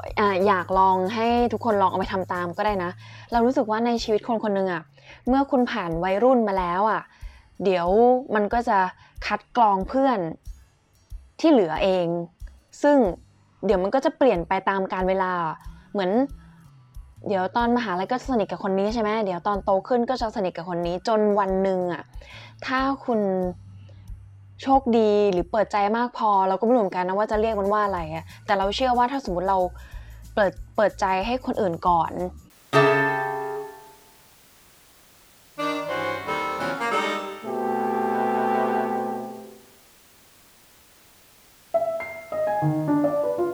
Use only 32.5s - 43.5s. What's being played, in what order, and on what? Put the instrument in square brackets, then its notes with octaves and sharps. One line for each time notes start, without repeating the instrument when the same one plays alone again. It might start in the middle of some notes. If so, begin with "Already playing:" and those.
[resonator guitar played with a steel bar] C#3 G4 A4 E5
[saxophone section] D#3 D4
G2 E3 C#4 F#4 C5
D#2 D#3 G3 C4 A4
B2 E3 F3 A3 C#4
A#3
G3 G#3 D4 D#4 G4 A4
[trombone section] B2 A3 C4 G4
[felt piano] E5
C7
D#5
G#5
D#3
D4
D5
B4
F4